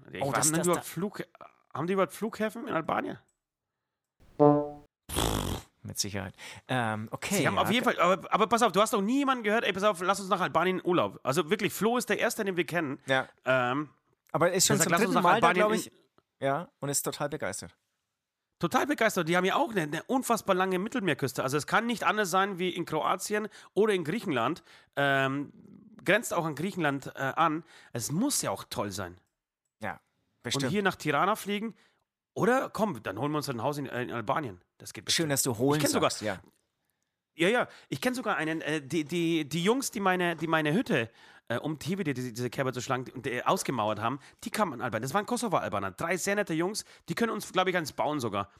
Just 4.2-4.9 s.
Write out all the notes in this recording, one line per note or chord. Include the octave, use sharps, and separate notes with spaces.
D3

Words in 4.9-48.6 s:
mit Sicherheit. Ähm, okay. Sie haben ja, auf jeden Fall, aber, aber, pass auf, du hast doch nie jemanden gehört, ey, pass auf, lass uns nach Albanien in Urlaub. Also wirklich, Flo ist der Erste, den wir kennen. Ja. Ähm, aber ist schon zum sagt, dritten Mal glaube ich. Ja, und ist total begeistert. Total begeistert. Die haben ja auch eine, eine, unfassbar lange Mittelmeerküste. Also es kann nicht anders sein wie in Kroatien oder in Griechenland. Ähm, grenzt auch an Griechenland äh, an. Es muss ja auch toll sein. Ja, bestimmt. Und hier nach Tirana fliegen. Oder komm, dann holen wir uns ein Haus in, äh, in Albanien. Das geht bestimmt. Schön, dass du holen ich sogar, ja. Ja, ja. Ich kenne sogar einen, äh, die, die, die Jungs, die meine, die meine Hütte äh, um Tibi, die, diese Kerber zu schlagen, und, äh, ausgemauert haben, die kamen an Albanien. Das waren Kosovo-Albaner. Drei sehr nette Jungs, die können uns, glaube ich, eins bauen sogar.